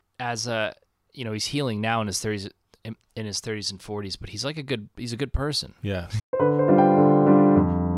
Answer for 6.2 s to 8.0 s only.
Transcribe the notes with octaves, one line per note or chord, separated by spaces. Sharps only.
C5
D3 B4
C5
G3 D4 F4
G5
D3
G3 D4 F4
F2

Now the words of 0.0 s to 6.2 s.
as a you know he's healing now in his 30s in in his 30s and 40s but he's like a good he's a good person Yeah.